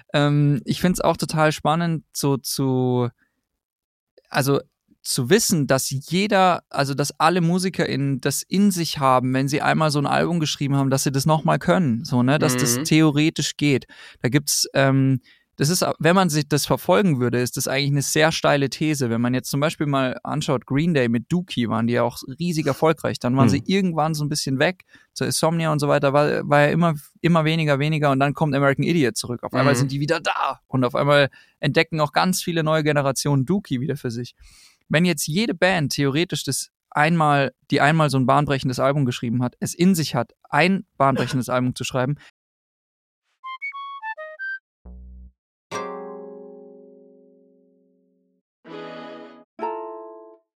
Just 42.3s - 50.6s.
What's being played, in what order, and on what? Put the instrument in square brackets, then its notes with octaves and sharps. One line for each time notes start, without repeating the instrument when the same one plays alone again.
[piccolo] C6
C#7
C#6
A5
D#5
G6
[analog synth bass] B1
[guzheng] F#3 G#3 C4 G4 C5
[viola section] E3 B3 C#4 D4 G#4 D#5
[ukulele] E4 F4 A4 A#5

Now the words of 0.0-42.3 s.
Ähm, ich finde es auch total spannend, so zu, also zu wissen, dass jeder, also dass alle MusikerInnen das in sich haben, wenn sie einmal so ein Album geschrieben haben, dass sie das nochmal können, so, ne, dass mhm. das theoretisch geht. Da gibt's ähm, das ist, wenn man sich das verfolgen würde, ist das eigentlich eine sehr steile These. Wenn man jetzt zum Beispiel mal anschaut, Green Day mit Dookie waren die ja auch riesig erfolgreich. Dann waren hm. sie irgendwann so ein bisschen weg, zur Insomnia und so weiter, war, war ja immer, immer weniger, weniger und dann kommt American Idiot zurück. Auf einmal mhm. sind die wieder da und auf einmal entdecken auch ganz viele neue Generationen Dookie wieder für sich. Wenn jetzt jede Band theoretisch das einmal, die einmal so ein bahnbrechendes Album geschrieben hat, es in sich hat, ein bahnbrechendes Album zu schreiben,